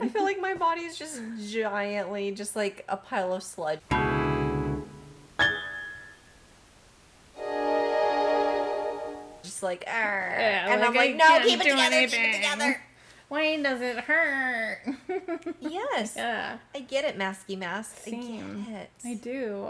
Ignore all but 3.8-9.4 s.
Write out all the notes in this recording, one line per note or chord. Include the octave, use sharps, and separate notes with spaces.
C#2 B2 D3 E4 G#4 G6
G#6 A6 G7
D4 F#4 G#4 A#4 D#5